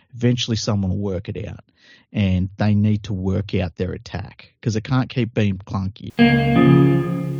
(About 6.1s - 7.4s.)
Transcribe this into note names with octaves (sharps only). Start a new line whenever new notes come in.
C#2 A#3
C#3 F3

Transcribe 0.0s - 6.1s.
Eventually, someone will work it out, and they need to work out their attack because it can't keep being clunky.